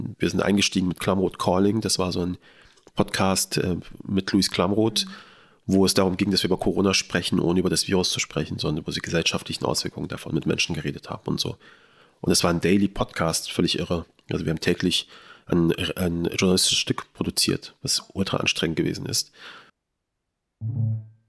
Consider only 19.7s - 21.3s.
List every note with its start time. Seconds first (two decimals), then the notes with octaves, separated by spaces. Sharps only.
20.61 A2
20.69 C#3
20.76 A2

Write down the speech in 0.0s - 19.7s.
Wir sind eingestiegen mit Klamroth Calling. Das war so ein Podcast äh, mit Luis Klamroth, wo es darum ging, dass wir über Corona sprechen, ohne über das Virus zu sprechen, sondern über die gesellschaftlichen Auswirkungen davon mit Menschen geredet haben und so. Und es war ein Daily Podcast, völlig irre. Also wir haben täglich ein, ein journalistisches Stück produziert, was ultra anstrengend gewesen ist.